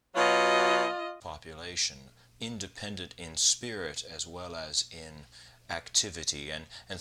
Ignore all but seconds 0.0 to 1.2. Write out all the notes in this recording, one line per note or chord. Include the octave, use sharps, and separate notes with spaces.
B2 F#3 F4 D#5